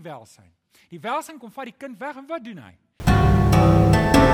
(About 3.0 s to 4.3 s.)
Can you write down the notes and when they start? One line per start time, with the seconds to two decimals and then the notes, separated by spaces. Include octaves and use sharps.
3.07 G#1 C#2 G3 F4 F#4
3.52 E2 C4
3.93 A3
4.14 F1 C3 A3 C#4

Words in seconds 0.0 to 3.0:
welsyn. Die welsyn kom vat die kind weg en wat doen hy?